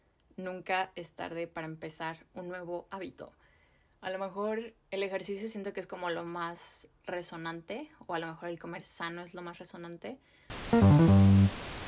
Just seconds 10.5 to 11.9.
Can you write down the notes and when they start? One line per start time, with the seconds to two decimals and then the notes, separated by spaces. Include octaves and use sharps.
10.73 A#3
10.82 G2
10.90 D3
10.99 E3
11.08 G2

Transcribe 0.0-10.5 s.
nunca es tarde para empezar un nuevo hábito. A lo mejor el ejercicio siento que es como lo más resonante, o a lo mejor el comer sano es lo más resonante